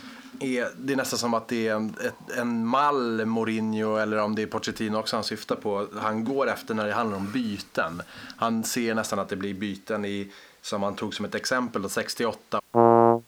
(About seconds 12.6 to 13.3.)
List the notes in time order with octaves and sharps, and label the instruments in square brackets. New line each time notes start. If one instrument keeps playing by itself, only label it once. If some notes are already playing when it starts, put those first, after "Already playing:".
[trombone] A#2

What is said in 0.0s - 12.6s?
är, det är nästan som att det är en, ett, en mall Mourinho eller om det är Pochettino också han syftar på. Han går efter när det handlar om byten. Han ser nästan att det blir byten i, som han tog som ett exempel, 68,